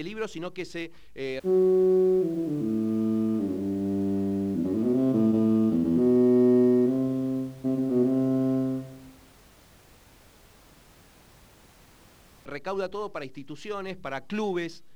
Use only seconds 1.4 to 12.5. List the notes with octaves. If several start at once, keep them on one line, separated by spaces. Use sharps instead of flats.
F#3
E3
E3
D3
A2
G2
F#2
G2
E2
F#2
A2
B2
C3
A2
A2
E2
E2
B2
C3
C3
C3
B2
C3